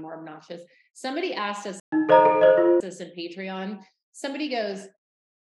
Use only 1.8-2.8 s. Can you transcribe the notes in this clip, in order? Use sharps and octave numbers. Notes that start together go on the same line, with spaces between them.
D#4
A4 C5 D#5 A#5
A4
C5 D#5
F4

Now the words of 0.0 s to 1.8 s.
more obnoxious. Somebody asked us